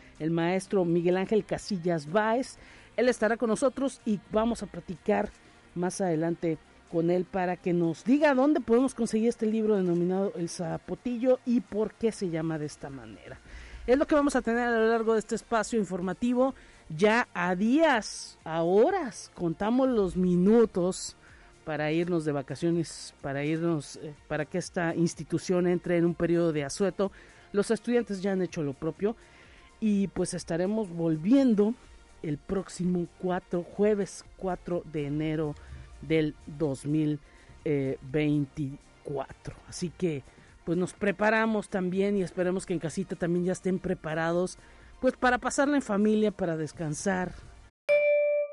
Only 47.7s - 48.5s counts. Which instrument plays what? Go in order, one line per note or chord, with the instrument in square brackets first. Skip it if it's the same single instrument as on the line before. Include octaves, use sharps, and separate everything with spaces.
[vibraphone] D5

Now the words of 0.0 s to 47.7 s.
el maestro Miguel Ángel Casillas Báez. Él estará con nosotros y vamos a platicar más adelante con él para que nos diga dónde podemos conseguir este libro denominado El Zapotillo y por qué se llama de esta manera. Es lo que vamos a tener a lo largo de este espacio informativo. Ya a días, a horas, contamos los minutos para irnos de vacaciones, para irnos, eh, para que esta institución entre en un periodo de asueto. Los estudiantes ya han hecho lo propio y pues estaremos volviendo el próximo 4, jueves 4 de enero del 2024. Así que pues nos preparamos también y esperemos que en casita también ya estén preparados pues para pasarla en familia, para descansar,